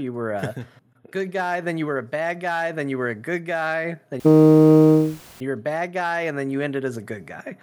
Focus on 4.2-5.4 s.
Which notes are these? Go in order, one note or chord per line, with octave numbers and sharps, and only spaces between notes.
D#3